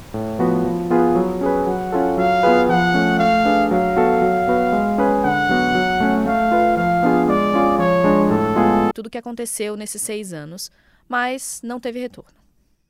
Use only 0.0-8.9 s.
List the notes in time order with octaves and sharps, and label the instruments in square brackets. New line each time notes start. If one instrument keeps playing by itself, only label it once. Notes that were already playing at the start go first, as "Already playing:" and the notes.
[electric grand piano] A2
F3 B3 F#4 B4
F3
B3 F4 G#4 B4
F#3
C#4 G#4 B4
[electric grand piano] F#3 [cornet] F#5
[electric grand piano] C#4 F4 A4
[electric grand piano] F#3 [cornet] F5
[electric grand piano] B3 F4 G#4 B4
[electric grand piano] F3 [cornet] F#5
[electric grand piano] A3 C#4
[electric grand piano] A3 [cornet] F5
[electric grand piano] D4 G#4 B4
[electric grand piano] F#3 [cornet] F5
[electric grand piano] B3 F#4 A4
F#3
B3 F#4 B4
G#3
C#4 G#4 B4
[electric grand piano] D3 [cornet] F#5
[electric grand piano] F#3 B3 F#4
F#3
A3 C#4
[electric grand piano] A3 [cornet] F5
[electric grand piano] F4 B4
[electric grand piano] F3 [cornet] F5
[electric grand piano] B3 D4 F4 G#4
[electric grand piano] G#3 [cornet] D5
[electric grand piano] C#4 F4 G#4
[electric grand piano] F3 [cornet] C#5
[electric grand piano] G#3 D4
[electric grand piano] A2 [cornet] A4
[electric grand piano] G#3 B3 F4 G#4